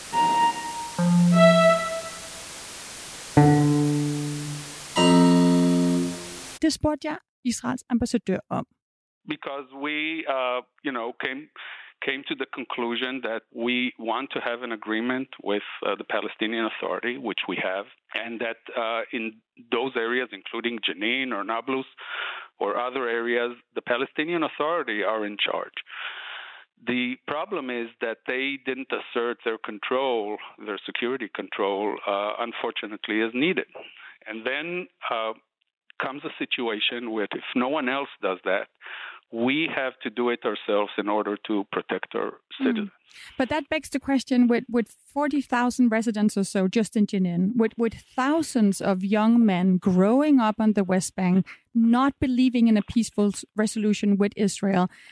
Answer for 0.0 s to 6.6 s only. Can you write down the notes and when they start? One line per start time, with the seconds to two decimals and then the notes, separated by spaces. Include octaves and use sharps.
0.15 A#5
0.99 F3
1.35 E5
3.37 D3
4.96 F2 D#4 A#5 B5